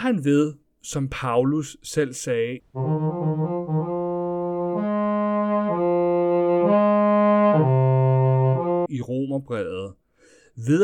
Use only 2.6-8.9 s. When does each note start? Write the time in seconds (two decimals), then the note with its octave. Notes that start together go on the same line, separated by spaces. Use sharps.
2.75 C3
2.84 D#3
2.95 D#3
3.08 F3
3.20 D#3
3.31 D#3
3.43 F3
3.67 D#3
3.79 F3
4.75 G#3
5.69 F3
6.64 G#3
7.53 D#3
7.59 C3
8.55 F3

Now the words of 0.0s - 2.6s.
han ved, som Paulus selv sagde